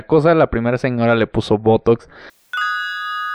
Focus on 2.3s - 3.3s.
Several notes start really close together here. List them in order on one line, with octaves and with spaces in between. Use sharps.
F#6 D#6 G#6